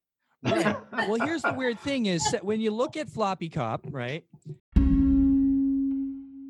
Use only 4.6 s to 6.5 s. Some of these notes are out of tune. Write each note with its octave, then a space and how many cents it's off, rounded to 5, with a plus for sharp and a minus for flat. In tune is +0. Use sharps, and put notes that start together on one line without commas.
C#4 -30